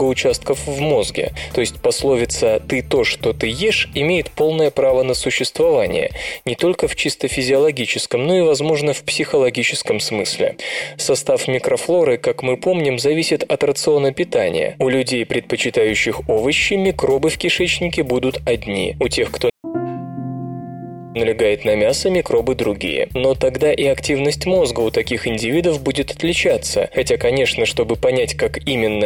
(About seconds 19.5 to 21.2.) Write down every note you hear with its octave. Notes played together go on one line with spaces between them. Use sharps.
E4
C3 F4
F3
C3
F3
C3
F3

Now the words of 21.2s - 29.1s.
налегает на мясо, микробы другие. Но тогда и активность мозга у таких индивидов будет отличаться. Хотя, конечно, чтобы понять, как именно